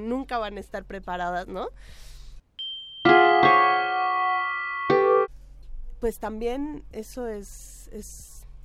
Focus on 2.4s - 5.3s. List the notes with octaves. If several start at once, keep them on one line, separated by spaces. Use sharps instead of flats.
G7
F4 G#4 F#5 D6 F6 B6
C5 C#5 C#6 B6
G4 A4 B4 D6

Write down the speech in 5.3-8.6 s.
Pues también eso es, es